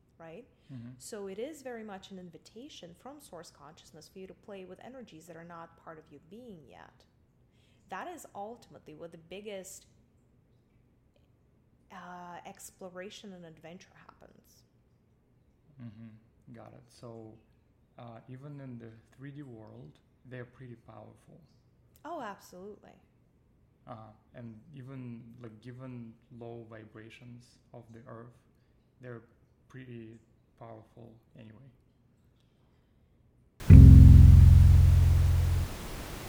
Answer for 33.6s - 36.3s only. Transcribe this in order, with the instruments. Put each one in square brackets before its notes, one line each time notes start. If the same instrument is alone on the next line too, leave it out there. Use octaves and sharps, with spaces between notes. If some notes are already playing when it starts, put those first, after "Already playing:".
[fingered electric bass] F1 C2